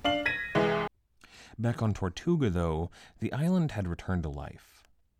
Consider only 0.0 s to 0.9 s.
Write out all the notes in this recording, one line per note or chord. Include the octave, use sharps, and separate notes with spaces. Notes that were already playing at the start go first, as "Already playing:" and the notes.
D4 F5 F#7
G#6 A#6 B6 D#7
C2 E3 G#3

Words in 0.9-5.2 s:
Back on Tortuga, though, the island had returned to life.